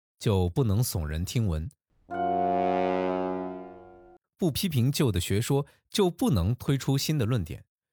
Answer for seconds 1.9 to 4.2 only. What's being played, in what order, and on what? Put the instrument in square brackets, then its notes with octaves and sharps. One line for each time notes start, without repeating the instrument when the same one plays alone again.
[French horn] F#2 [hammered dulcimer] F4 F#5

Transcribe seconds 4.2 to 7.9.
不批评旧的学说就不能推出新的论点。